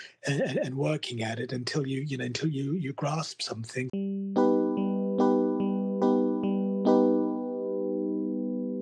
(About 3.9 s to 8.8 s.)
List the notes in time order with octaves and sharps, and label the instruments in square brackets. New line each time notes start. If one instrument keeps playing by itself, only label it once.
[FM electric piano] G3
B3 D#4 G4 B4
G3
B3 D#4 G4 B4
G3
B3 D#4 G4 B4
G3
B3 D#4 G4 B4